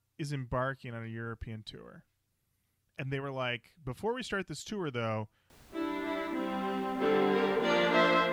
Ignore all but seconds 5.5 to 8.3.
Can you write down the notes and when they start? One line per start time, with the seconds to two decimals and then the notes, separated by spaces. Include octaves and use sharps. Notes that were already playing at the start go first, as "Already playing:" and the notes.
5.73 G3 D4 E4
6.05 E4
6.37 G3 C4
6.99 D3 G3 C4 F4 A4
7.31 G4 A#4
7.62 F3 A#3 D4 A#4 D5
7.94 C5 E5